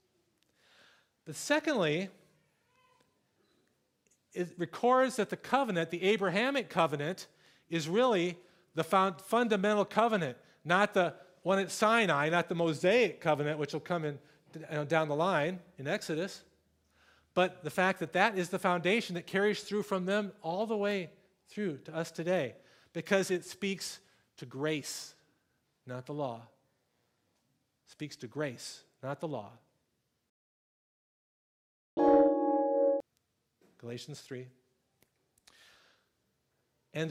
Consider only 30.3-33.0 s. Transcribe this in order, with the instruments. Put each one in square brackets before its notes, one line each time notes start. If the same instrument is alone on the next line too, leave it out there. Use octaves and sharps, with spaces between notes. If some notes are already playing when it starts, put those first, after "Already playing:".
[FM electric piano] D4 D#4 F4 A#4 C#5 G#5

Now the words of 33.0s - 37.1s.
Galatians 3. And